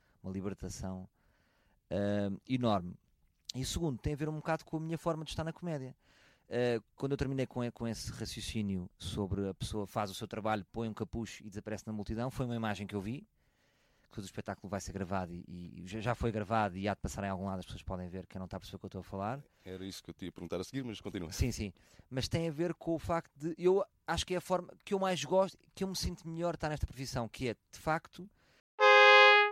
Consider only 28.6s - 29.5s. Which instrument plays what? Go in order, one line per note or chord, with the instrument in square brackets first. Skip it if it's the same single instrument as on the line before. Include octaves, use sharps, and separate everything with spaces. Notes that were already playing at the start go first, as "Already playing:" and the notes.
[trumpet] G#4 [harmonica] C5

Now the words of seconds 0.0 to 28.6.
uma libertação uh, enorme. E segundo, tem a ver um bocado com a minha forma de estar na comédia. Uh, quando eu terminei com, com esse raciocínio sobre a pessoa faz o seu trabalho, põe um capucho e desaparece na multidão, foi uma imagem que eu vi, que o espetáculo vai ser gravado e, e, já foi gravado e há de passar em algum lado, as pessoas podem ver, quem não está a perceber o que eu estou a falar. Era isso que eu te ia perguntar a seguir, mas continua. Sim, sim. Mas tem a ver com o facto de, eu acho que é a forma que eu mais gosto, que eu me sinto melhor estar nesta profissão, que é, de facto,